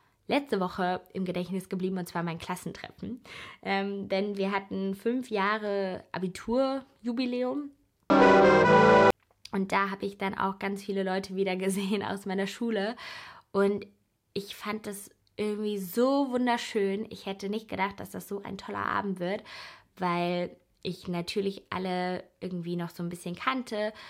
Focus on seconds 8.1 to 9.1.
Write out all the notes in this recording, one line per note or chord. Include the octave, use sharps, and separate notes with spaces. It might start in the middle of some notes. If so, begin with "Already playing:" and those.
Already playing: F#2 D#3 G3
B4
C5
A2 E3 G3 B4